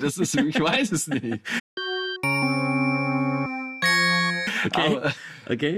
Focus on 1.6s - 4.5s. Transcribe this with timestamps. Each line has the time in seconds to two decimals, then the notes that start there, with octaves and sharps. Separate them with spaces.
1.77 F#4 G6
2.23 C#3 C#4 A#5 D7
2.42 C4
3.82 F3 C#6 G#6 A#6 C#7